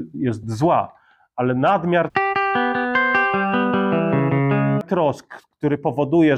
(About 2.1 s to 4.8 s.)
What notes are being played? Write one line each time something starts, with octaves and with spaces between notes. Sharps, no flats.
G4
G4
B3
B3
C5
G4
G3
B3
G3
E3
C#3
C#3
G#3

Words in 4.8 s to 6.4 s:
trosk, który powoduje,